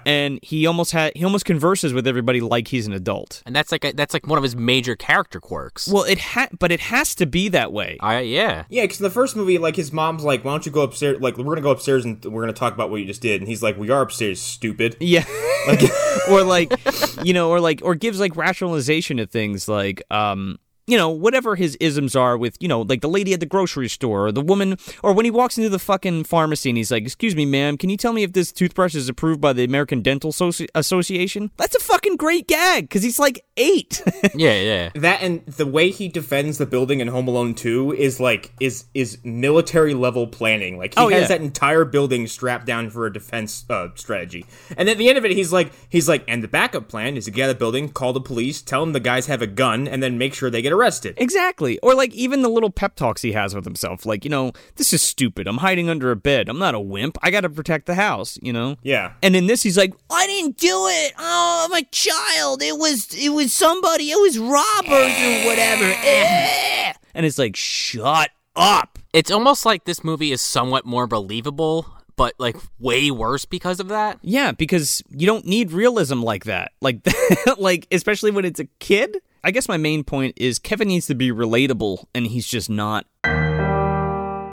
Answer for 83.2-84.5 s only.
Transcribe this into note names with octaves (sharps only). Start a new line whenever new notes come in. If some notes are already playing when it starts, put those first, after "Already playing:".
D#2 G6 B6
G3